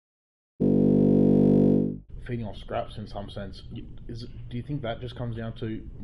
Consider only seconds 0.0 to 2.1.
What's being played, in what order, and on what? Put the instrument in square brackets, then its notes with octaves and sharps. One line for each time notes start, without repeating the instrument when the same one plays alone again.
[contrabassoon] G1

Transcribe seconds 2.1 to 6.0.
feeding off scraps in some sense. Is it, do you think that just comes down to